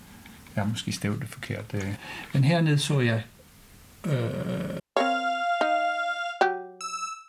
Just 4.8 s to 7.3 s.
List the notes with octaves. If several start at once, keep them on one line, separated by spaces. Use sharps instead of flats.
C4 A#4 C#5 F5
D#4
F#3 G4
E6